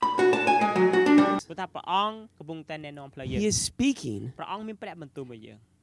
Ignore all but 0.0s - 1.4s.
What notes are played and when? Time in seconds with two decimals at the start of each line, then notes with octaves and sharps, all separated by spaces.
0.02 B5
0.19 F#4
0.33 A5
0.47 G#5
0.61 G#3
0.76 F#3
0.93 F#4
1.06 D4
1.18 G3